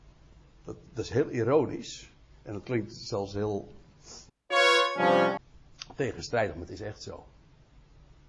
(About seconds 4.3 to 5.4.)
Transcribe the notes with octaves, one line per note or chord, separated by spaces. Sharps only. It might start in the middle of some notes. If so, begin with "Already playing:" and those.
F4 B4 C#5
G2 C3 F3 C#4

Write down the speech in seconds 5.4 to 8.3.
tegenstrijdig, maar het is echt zo.